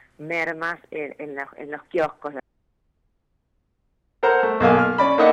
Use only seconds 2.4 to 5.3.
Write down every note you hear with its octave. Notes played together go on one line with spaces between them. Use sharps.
A4 A#4 C5 F#5 A#5
A3
B1 A#3 F5 G#5
F6
C#4 D5 B5
A#3 D#4 A4 D#5 E5 F#5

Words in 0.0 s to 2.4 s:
mermas en, los kioscos.